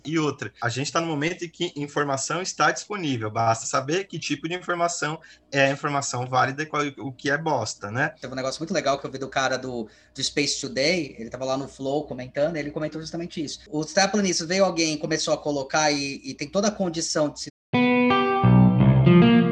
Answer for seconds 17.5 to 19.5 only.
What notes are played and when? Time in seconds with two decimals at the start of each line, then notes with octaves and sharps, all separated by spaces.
17.74 B3
18.10 G4
18.43 B1
18.80 C2
19.06 F3
19.22 A#3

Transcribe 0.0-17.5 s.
E outra, a gente está no momento em que informação está disponível, basta saber que tipo de informação é a informação válida e qual, o que é bosta, né? Teve um negócio muito legal que eu vi do cara do, do Space Today, ele estava lá no Flow comentando, ele comentou justamente isso. Os terraplanistas veio alguém, começou a colocar e, e, tem toda a condição de se